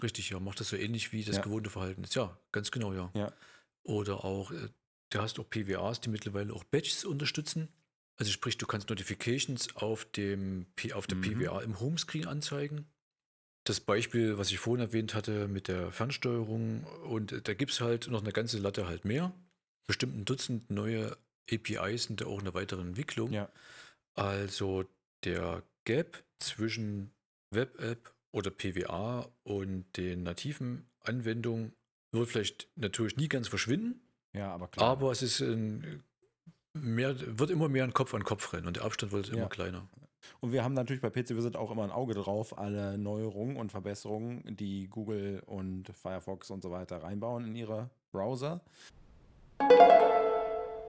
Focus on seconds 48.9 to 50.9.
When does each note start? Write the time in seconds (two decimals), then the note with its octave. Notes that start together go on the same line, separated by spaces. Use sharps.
49.60 C#4
49.70 B4
49.80 F5
49.90 E5
50.00 A4